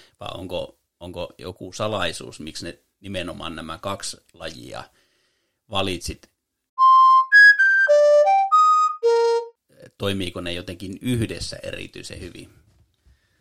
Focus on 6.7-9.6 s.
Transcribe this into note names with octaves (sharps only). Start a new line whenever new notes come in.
C6
G#6
G6
D5
G5
D#6
A#4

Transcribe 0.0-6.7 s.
vai onko, onko joku salaisuus, miksi ne nimenomaan nämä kaksi lajia valitsit,